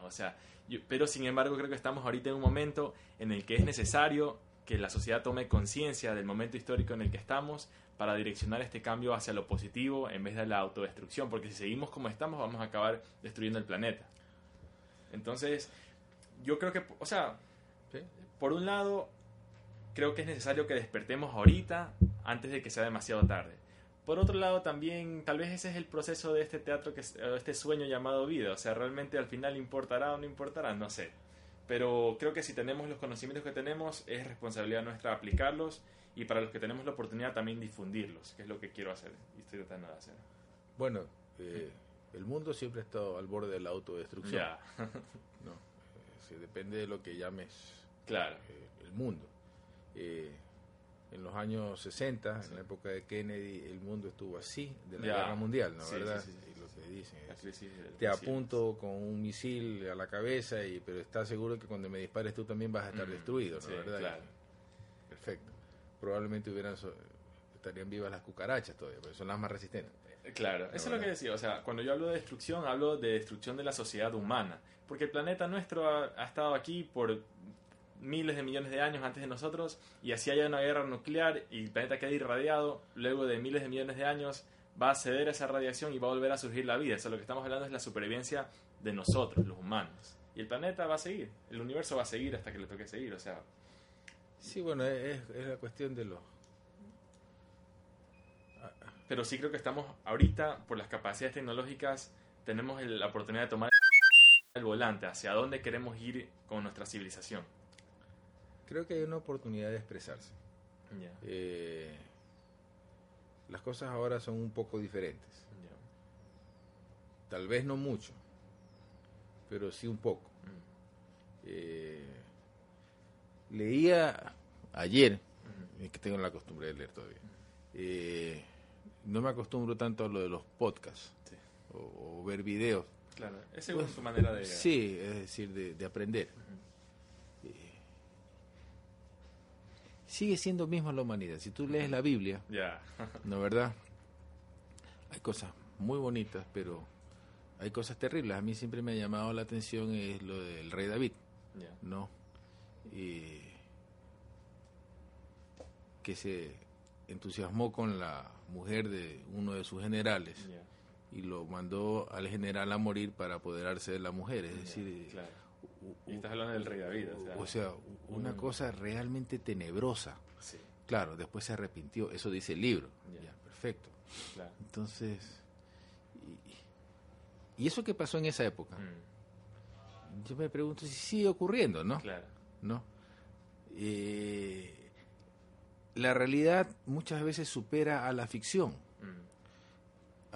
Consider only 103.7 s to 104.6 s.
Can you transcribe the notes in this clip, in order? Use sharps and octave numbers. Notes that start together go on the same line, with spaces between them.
G#6
G6
C#7
G6
F7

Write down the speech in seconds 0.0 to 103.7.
O sea, pero sin embargo creo que estamos ahorita en un momento en el que es necesario que la sociedad tome conciencia del momento histórico en el que estamos para direccionar este cambio hacia lo positivo en vez de la autodestrucción, porque si seguimos como estamos vamos a acabar destruyendo el planeta. Entonces, yo creo que, o sea, por un lado, creo que es necesario que despertemos ahorita antes de que sea demasiado tarde. Por otro lado, también, tal vez ese es el proceso de este teatro, que este sueño llamado vida. O sea, realmente al final importará o no importará, no sé. Pero creo que si tenemos los conocimientos que tenemos, es responsabilidad nuestra aplicarlos y para los que tenemos la oportunidad también difundirlos, que es lo que quiero hacer y estoy tratando de hacer. Bueno, eh, el mundo siempre ha estado al borde de la autodestrucción. Ya. no, eh, depende de lo que llames claro. Eh, el mundo. En los años 60, en la época de Kennedy, el mundo estuvo así, de la guerra mundial, ¿no? ¿verdad? y lo que dicen es, te apunto con un misil a la cabeza, y pero estás seguro que cuando me dispares tú también vas a estar destruido, ¿no? ¿verdad? Claro. Perfecto. Probablemente hubieran estarían vivas las cucarachas todavía, porque son las más resistentes. Claro, eso es lo que decía. O sea, cuando yo hablo de destrucción, hablo de destrucción de la sociedad humana. Porque el planeta nuestro ha estado aquí por miles de millones de años antes de nosotros y así haya una guerra nuclear y el planeta quede irradiado, luego de miles de millones de años va a ceder a esa radiación y va a volver a surgir la vida. O sea, lo que estamos hablando es la supervivencia de nosotros, los humanos. Y el planeta va a seguir, el universo va a seguir hasta que le toque seguir, o sea... Sí, bueno, es, es la cuestión de los... Pero sí creo que estamos ahorita, por las capacidades tecnológicas, tenemos la oportunidad de tomar